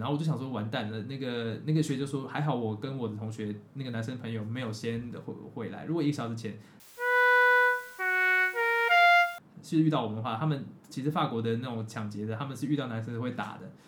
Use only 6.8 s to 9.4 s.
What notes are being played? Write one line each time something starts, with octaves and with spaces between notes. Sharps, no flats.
B4
F#4
A#4
F5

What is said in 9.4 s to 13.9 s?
其实遇到我们的话，他们其实法国的那种抢劫的，他们是遇到男生是会打的，